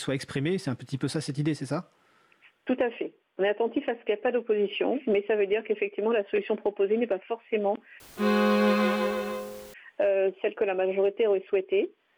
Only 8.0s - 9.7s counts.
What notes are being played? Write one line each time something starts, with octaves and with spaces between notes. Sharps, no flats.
G#3 F#4 C5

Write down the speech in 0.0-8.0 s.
soit exprimée. C'est un petit peu ça cette idée, c'est ça? Tout à fait. On est attentif à ce qu'il n'y ait pas d'opposition, mais ça veut dire qu'effectivement la solution proposée n'est pas forcément